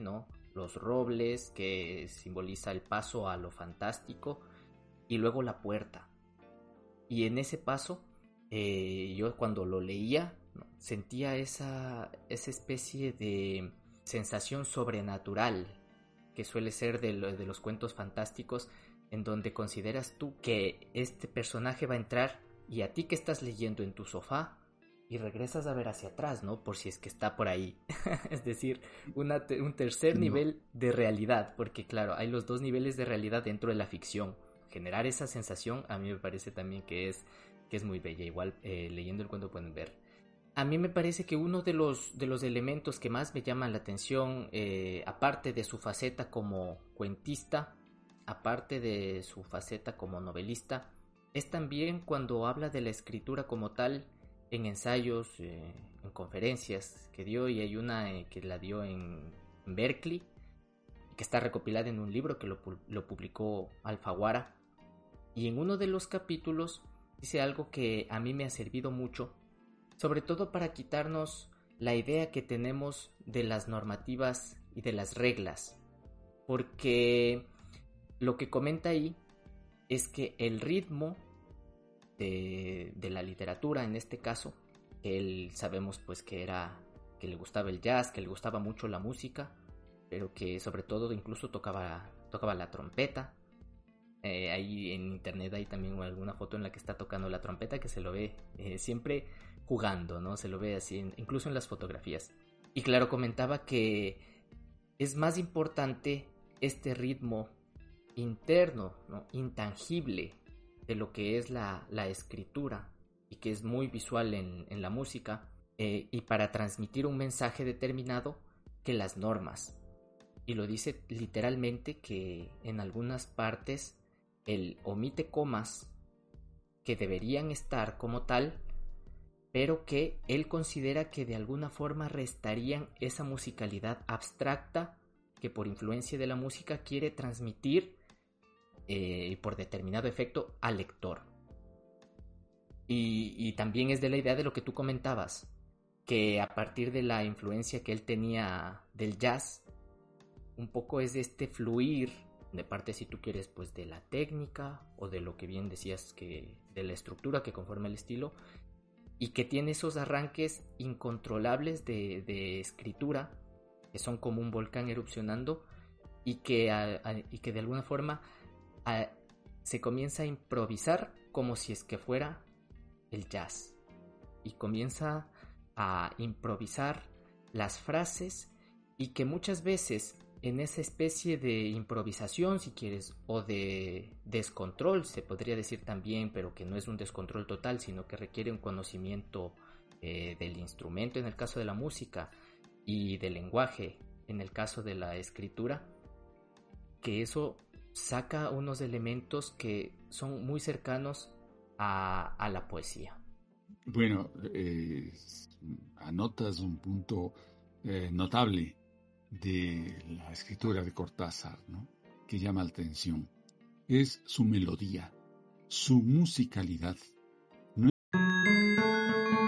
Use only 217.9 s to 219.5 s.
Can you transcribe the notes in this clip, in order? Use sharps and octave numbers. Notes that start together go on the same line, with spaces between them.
F#3 G#6
G#6
G#3 C7
G#6
A3 F#6
F#6
A3 F#6
C#6
A3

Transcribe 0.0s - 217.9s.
¿no? Los robles, que simboliza el paso a lo fantástico, y luego la puerta. Y en ese paso, eh, yo cuando lo leía, sentía esa, esa especie de sensación sobrenatural que suele ser de, de los cuentos fantásticos en donde consideras tú que este personaje va a entrar y a ti que estás leyendo en tu sofá y regresas a ver hacia atrás, ¿no? Por si es que está por ahí. es decir, un tercer nivel de realidad, porque claro, hay los dos niveles de realidad dentro de la ficción. Generar esa sensación a mí me parece también que es, que es muy bella. Igual eh, leyendo el cuento pueden ver. A mí me parece que uno de los, de los elementos que más me llaman la atención, eh, aparte de su faceta como cuentista, aparte de su faceta como novelista, es también cuando habla de la escritura como tal en ensayos, eh, en conferencias que dio y hay una eh, que la dio en, Berkeley que está recopilada en un libro que lo, lo publicó Alfaguara. Y en uno de los capítulos dice algo que a mí me ha servido mucho, sobre todo para quitarnos la idea que tenemos de las normativas y de las reglas, porque lo que comenta ahí es que el ritmo de, la literatura, en este caso, él sabemos pues que era que le gustaba el jazz, que le gustaba mucho la música, pero que sobre todo incluso tocaba, tocaba la trompeta. Eh, ahí en internet hay también alguna foto en la que está tocando la trompeta que se lo ve eh, siempre jugando, ¿no? Se lo ve así, incluso en las fotografías. Y claro, comentaba que es más importante este ritmo interno, ¿no? intangible de lo que es la, escritura y que es muy visual en, la música eh, y para transmitir un mensaje determinado que las normas. Y lo dice literalmente que en algunas partes el omite comas que deberían estar como tal, pero que él considera que de alguna forma restarían esa musicalidad abstracta que por influencia de la música quiere transmitir eh, y por determinado efecto al lector. Y, también es de la idea de lo que tú comentabas, que a partir de la influencia que él tenía del jazz, un poco es de este fluir, de parte si tú quieres, pues de la técnica o de lo que bien decías que de la estructura que conforma el estilo, y que tiene esos arranques incontrolables de, escritura, que son como un volcán erupcionando, y que, y que de alguna forma se comienza a improvisar como si es que fuera el jazz. Y comienza a improvisar las frases y que muchas veces en esa especie de improvisación, si quieres, o de descontrol, se podría decir también, pero que no es un descontrol total, sino que requiere un conocimiento eh, del instrumento en el caso de la música y del lenguaje en el caso de la escritura, que eso saca unos elementos que son muy cercanos a, la poesía. Bueno, anotas un punto eh, notable de la escritura de Cortázar, ¿no? que llama la atención. Es su melodía, su musicalidad. No